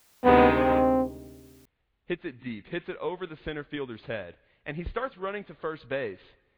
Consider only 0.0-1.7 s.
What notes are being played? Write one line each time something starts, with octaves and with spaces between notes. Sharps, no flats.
D2 C3 D#3 G#3 B3
C4